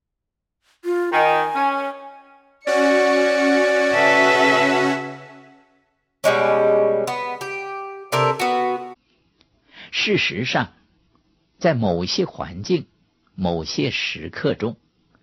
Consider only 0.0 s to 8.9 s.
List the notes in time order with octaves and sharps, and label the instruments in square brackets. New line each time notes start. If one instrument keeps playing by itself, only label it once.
[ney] F4
[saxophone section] D#3 [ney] G#5
[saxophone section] C#4
[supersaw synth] C#4 F#4 [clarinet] D5 [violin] C#7
[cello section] C#3 E5 [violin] A4 B4
[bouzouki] B2 G3 G#3 C#4
B3
G4
C3 D4 A4 A#4
B3 F#4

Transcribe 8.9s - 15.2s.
事实上，在某些环境、某些时刻中，